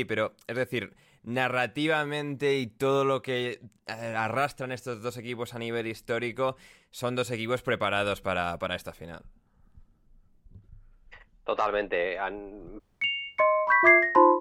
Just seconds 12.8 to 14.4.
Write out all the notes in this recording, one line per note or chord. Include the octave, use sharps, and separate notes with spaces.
C#7 F7
D#5 C6 C#7
B5 C#6 G6 B6
F4 E5 D6 G#6 C7
A#6
D#4 F4 C5 A5 B5 C6